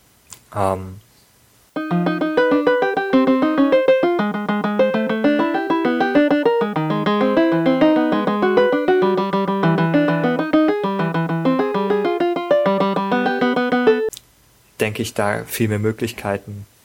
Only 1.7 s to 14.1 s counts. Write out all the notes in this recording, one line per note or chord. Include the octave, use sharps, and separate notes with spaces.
D#4
F3
D#4
D#4
B4
D4
B4
G4
G4
C4
C4
D#4
C#4
C5
C5
F4
G#3
G#3
G#3
G#3
C5
A3
A3
D4
E4
G4
E4
B3
G4
D4
D4
A#4
G#3
D#3
G#3
G#3
C4
E4
E3
C4
D#4
B3
G#3
G#3
F#4
B4
D4
F#4
G3
G3
G3
G3
E3
E3
D4
E3
B3
D#4
D#4
G#4
G3
E3
E3
E3
C4
G#4
G3
G#4
F4
F4
F4
D5
G3
G3
G3
B3
G4
B3
B3
B3
A4